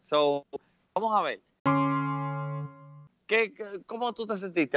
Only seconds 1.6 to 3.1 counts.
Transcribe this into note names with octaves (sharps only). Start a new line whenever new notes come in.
D3 C#4 C6 D6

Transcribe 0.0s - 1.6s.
So, vamos a ver,